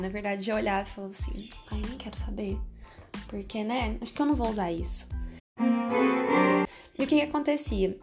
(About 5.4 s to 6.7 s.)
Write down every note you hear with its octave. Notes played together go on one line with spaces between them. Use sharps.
A#3 C4
C4 F#4 G#4 A4 B4
F#3 D4 G4 A#4 C5